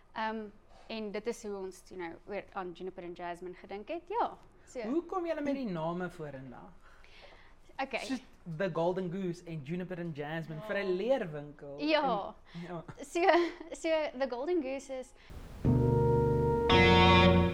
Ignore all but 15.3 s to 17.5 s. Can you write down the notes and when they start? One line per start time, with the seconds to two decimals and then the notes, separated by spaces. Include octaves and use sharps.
15.65 D2 B2 A3 A#4
16.70 F1 F2 A#2 F#3 A#4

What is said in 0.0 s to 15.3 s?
ehm um, en dit is hoe ons you know oor aan Juniper en Jasmine gedink het. Ja. So, Hoe kom julle met die name vorendag? okay. Soos The Golden Goose en Juniper and Jasmine vir 'n Ja. leerwinkel. Ja. En, ja. So so the golden goose is